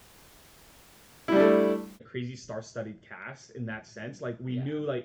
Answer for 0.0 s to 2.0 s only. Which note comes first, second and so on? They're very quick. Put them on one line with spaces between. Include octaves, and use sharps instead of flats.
E4 G3 D4 A3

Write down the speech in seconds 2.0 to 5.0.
crazy star-studded cast in that sense. Like we Yeah. knew like